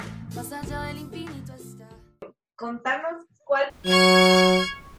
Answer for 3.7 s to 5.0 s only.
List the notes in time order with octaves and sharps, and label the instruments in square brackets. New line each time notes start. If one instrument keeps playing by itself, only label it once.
[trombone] F#3 [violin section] C#6 F6 G#6